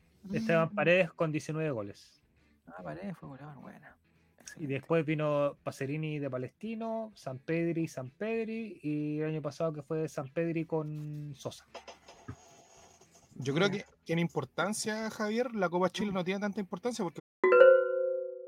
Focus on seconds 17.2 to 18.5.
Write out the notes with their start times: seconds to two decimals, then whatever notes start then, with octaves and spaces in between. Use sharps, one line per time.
17.44 F#4
17.52 B4
17.60 C5